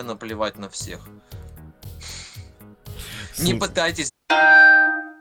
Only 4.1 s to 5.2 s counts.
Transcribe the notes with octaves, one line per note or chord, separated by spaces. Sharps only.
D#4 F5 G5 E6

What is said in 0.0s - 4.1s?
наплевать на всех. Не пытайтесь